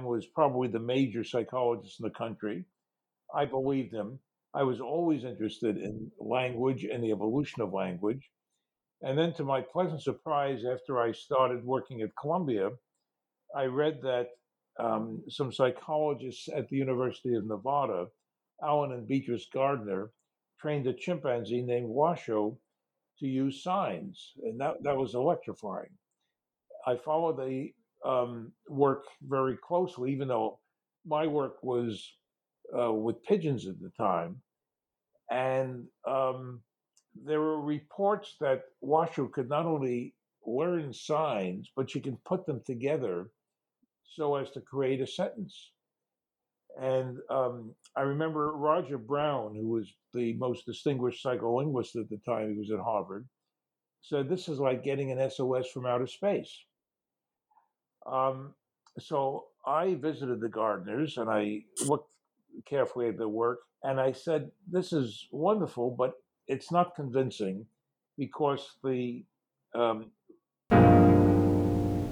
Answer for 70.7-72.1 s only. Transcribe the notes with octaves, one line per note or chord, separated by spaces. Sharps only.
B1 G2 F3 G#3 A#3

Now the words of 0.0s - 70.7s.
was probably the major psychologist in the country. I believed him. I was always interested in language and the evolution of language. And then, to my pleasant surprise, after I started working at Columbia, I read that um, some psychologists at the University of Nevada, Allen and Beatrice Gardner, trained a chimpanzee named Washoe to use signs. And that, that was electrifying. I followed the um, work very closely, even though my work was uh, with pigeons at the time, and um, there were reports that Washoe could not only learn signs, but she can put them together so as to create a sentence. And um, I remember Roger Brown, who was the most distinguished psycholinguist at the time, he was at Harvard, said this is like getting an SOS from outer space. Um, so I visited the Gardners and I looked carefully at their work. And I said, This is wonderful, but it's not convincing because the um,